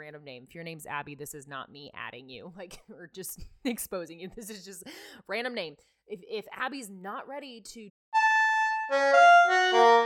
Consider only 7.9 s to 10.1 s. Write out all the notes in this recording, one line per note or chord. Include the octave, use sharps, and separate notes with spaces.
A5
C#4
F5
F#4
A#3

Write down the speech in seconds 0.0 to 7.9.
random name. If your name's Abby, this is not me adding you, like, or just exposing you. This is just random name. If, if Abby's not ready to